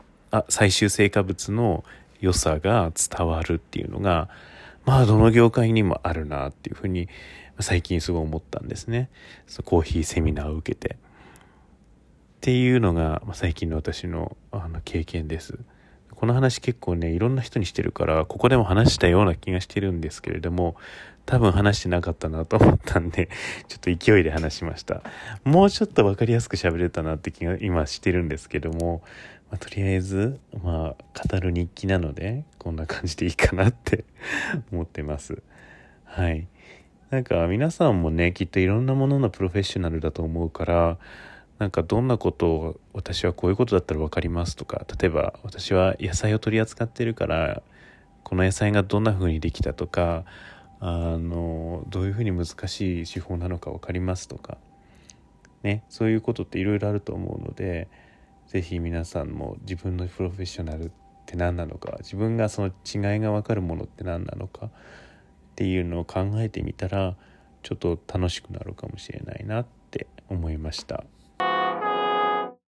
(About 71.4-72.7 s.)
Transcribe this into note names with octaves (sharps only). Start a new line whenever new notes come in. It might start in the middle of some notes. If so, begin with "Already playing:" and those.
Already playing: G#2 F3 G#3 B3 F#4
G#1 F#2 F3 B3 G#4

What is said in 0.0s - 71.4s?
あ最終成果物の良さが伝わるっていうのが、まあどの業界にもあるなっていうふうに最近すごい思ったんですね。コーヒーセミナーを受けて。っていうのが最近の私のあの経験です。この話結構ね、いろんな人にしてるから、ここでも話したような気がしてるんですけれども、多分話してなかったなと思ったんで、ちょっと勢いで話しました。もうちょっと分かりやすく喋れたなって気が今してるんですけども、まあ、とりあえず、まあ、語る日記なので、こんな感じでいいかなって思ってます。はい。なんか皆さんもね、きっといろんなもののプロフェッショナルだと思うから、なんかどんなことを私はこういうことだったら分かりますとか、例えば私は野菜を取り扱ってるから、この野菜がどんな風にできたとか、あの、どういうふうに難しい手法なのか分かりますとか、ね、そういうことっていろいろあると思うので、ぜひ皆さんも自分のプロフェッショナルって何なのか自分がその違いが分かるものって何なのかっていうのを考えてみたらちょっと楽しくなるかもしれないなって思いました。